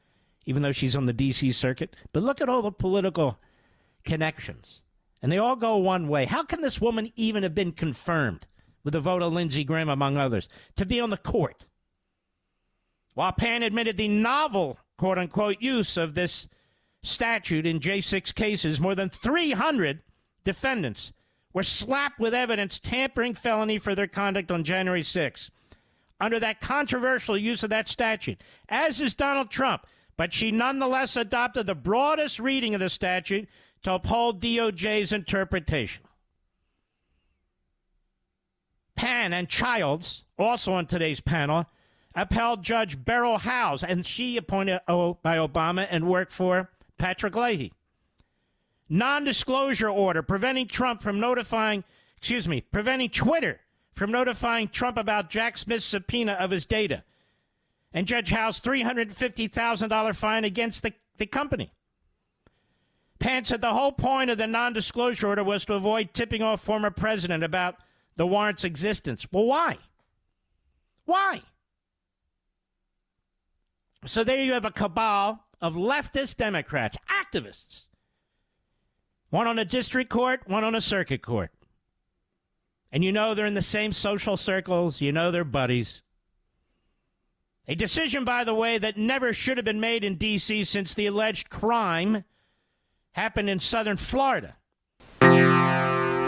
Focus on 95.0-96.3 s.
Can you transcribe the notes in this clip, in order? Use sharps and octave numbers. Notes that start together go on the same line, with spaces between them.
C3 F3 A#6